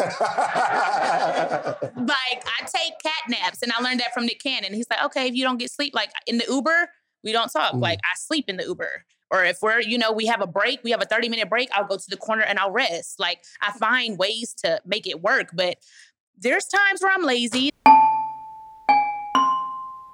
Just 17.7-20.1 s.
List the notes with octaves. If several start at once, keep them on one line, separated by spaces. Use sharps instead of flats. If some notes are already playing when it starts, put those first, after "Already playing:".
A5
G#5
C6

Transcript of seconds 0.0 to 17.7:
like I take cat naps, and I learned that from Nick Cannon. He's like, okay, if you don't get sleep, like in the Uber, we don't talk. Mm. Like I sleep in the Uber. Or if we're, you know, we have a break, we have a 30 minute break, I'll go to the corner and I'll rest. Like I find ways to make it work, but there's times where I'm lazy.